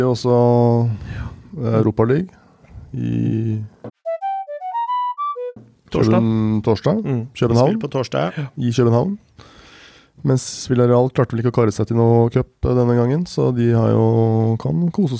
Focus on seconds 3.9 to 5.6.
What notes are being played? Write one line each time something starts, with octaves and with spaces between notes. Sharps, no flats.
E5
G5
D5
F#5
A#5
B5
D6
B4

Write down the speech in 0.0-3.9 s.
jo også Europaligaen i